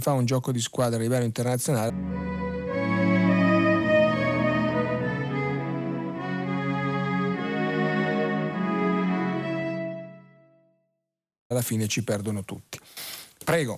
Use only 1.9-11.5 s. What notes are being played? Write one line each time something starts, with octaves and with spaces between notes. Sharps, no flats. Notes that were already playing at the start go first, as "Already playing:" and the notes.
Already playing: D#2 C#3 F#3
B4
A2 F#3 C#4 E4 C#5
D#5
E2 B2 A3 D#4 D#5
C#5
D#5
B4
C#3 F#3 B3 A4
G#4
E4
C#3 F#3 C#4 F#4
G#4
D#3 G#3 C#4 F#4
C#3 F#3 A3 E4 G#4
F#4
E5